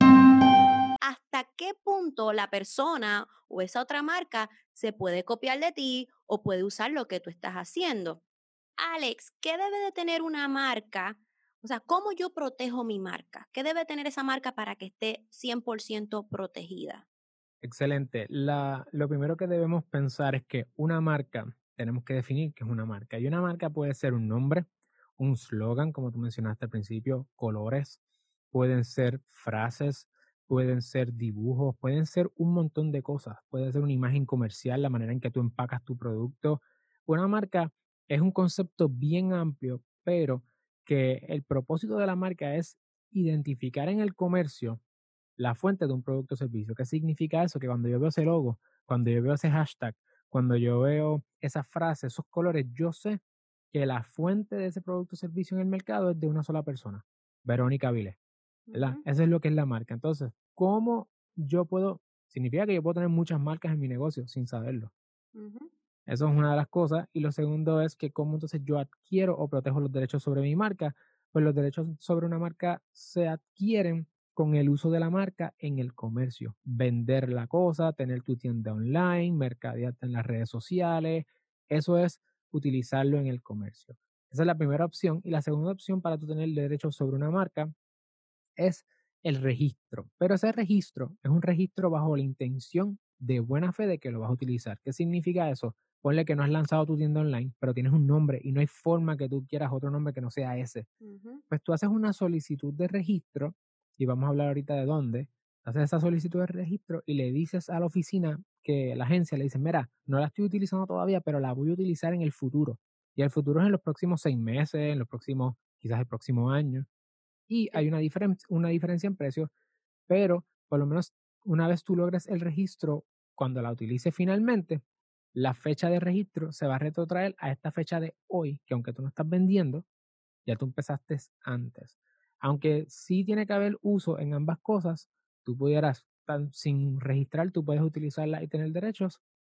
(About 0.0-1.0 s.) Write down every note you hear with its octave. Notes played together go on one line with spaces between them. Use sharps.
C4
G5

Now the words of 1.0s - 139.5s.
¿Hasta qué punto la persona o esa otra marca se puede copiar de ti o puede usar lo que tú estás haciendo? Alex, ¿qué debe de tener una marca? O sea, ¿cómo yo protejo mi marca? ¿Qué debe tener esa marca para que esté 100% protegida? Excelente. Lo primero que debemos pensar es que una marca, tenemos que definir qué es una marca. Y una marca puede ser un nombre, un slogan, como tú mencionaste al principio, colores, pueden ser frases, pueden ser dibujos, pueden ser un montón de cosas. Puede ser una imagen comercial, la manera en que tú empacas tu producto. Una marca es un concepto bien amplio, pero que el propósito de la marca es identificar en el comercio la fuente de un producto o servicio. ¿Qué significa eso? Que cuando yo veo ese logo, cuando yo veo ese hashtag, cuando yo veo esa frase, esos colores, yo sé que la fuente de ese producto o servicio en el mercado es de una sola persona, Verónica Vile. ¿verdad? Eso es lo que es la marca. Entonces, ¿cómo yo puedo? Significa que yo puedo tener muchas marcas en mi negocio sin saberlo. Eso es una de las cosas. Y lo segundo es que cómo entonces yo adquiero o protejo los derechos sobre mi marca. pues los derechos sobre una marca se adquieren con el uso de la marca en el comercio. Vender la cosa, tener tu tienda online, mercadearte en las redes sociales. Eso es utilizarlo en el comercio. Esa es la primera opción. Y la segunda opción para tú tener derechos sobre una marca es el registro. Pero ese registro es un registro bajo la intención de buena fe de que lo vas a utilizar. ¿Qué significa eso? ponle que no has lanzado tu tienda online, pero tienes un nombre y no hay forma que tú quieras otro nombre que no sea ese. Pues tú haces una solicitud de registro, y vamos a hablar ahorita de dónde, haces esa solicitud de registro y le dices a la oficina que la agencia le dice, mira, no la estoy utilizando todavía, pero la voy a utilizar en el futuro. Y el futuro es en los próximos seis meses, en los próximos, quizás el próximo año. Y hay una, una diferencia en precio, pero por lo menos una vez tú logres el registro, cuando la utilices finalmente, la fecha de registro se va a retrotraer a esta fecha de hoy, que aunque tú no estás vendiendo, ya tú empezaste antes. Aunque sí tiene que haber uso en ambas cosas, tú pudieras, sin registrar, tú puedes utilizarla y tener derechos,